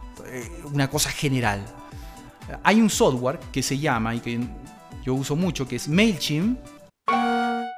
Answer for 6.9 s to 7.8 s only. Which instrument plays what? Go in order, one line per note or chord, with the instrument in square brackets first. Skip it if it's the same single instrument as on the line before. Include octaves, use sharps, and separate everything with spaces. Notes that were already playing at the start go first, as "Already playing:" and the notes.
[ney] A#3 [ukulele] A#4 G5 [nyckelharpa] F#5 [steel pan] C#6